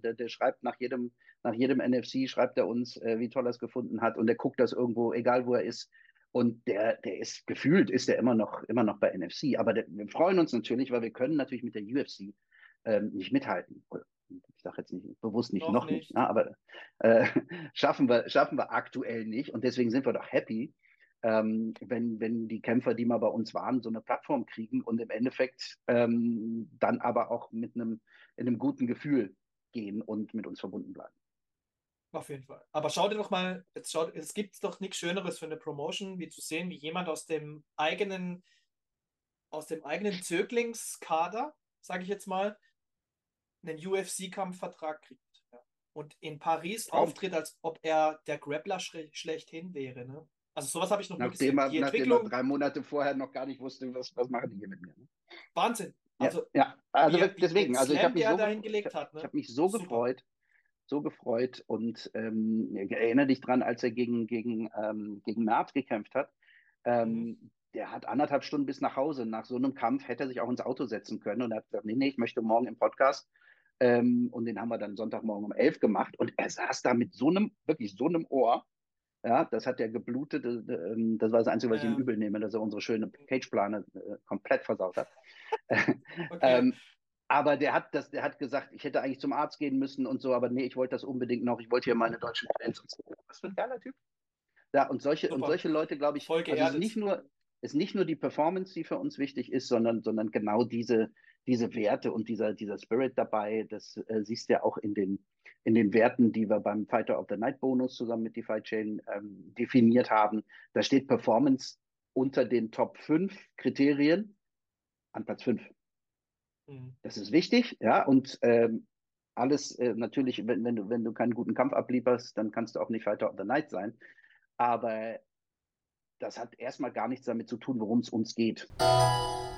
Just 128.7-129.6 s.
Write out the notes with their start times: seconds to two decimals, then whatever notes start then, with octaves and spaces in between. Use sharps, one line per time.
128.80 B2 B3 E4 F5 A5
128.99 G#5 B5